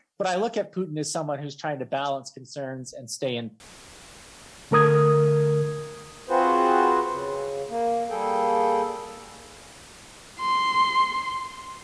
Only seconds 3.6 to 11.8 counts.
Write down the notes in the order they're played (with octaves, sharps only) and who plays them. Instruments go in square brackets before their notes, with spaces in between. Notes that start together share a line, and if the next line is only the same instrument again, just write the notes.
[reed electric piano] D3 A3 A#4 D#6 G#6
[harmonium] C4 F4 F#4 G#4 B4 C5
C#3
A#3
G3 A#3 G#4 A4 G5
[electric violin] C6